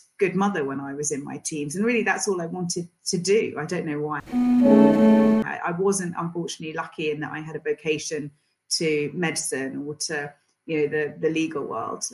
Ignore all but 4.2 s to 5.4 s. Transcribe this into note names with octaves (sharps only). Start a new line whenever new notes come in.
B3
D#3 G#3 A3 C#4 G#4 C#5
A3